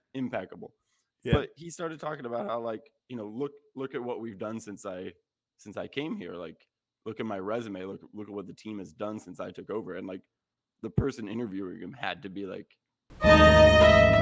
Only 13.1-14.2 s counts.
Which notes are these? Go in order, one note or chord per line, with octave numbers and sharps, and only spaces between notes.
G#1 D#2 G#3 A3 D#4 D#5 A5
E5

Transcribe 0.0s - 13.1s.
impeccable. Yeah. But he started talking about how like, you know, look look at what we've done since I since I came here. Like look at my resume, look look at what the team has done since I took over. And like the person interviewing him had to be like,